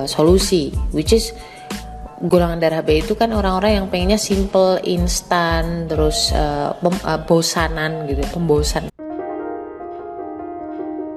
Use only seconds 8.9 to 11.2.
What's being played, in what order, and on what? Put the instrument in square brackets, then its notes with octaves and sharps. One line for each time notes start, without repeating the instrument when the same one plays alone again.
[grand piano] D#4
F4
D#4 G4
F4 G#4
G4 A#4
F4 G#4
F4 G#4
D#4 G4
F4
D#4
F4
D#4 G4
D#4 G4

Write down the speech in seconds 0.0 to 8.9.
solusi which is golongan darah B itu kan orang-orang yang pengennya simple, instan, terus uh, uh, bosanan gitu, pembosan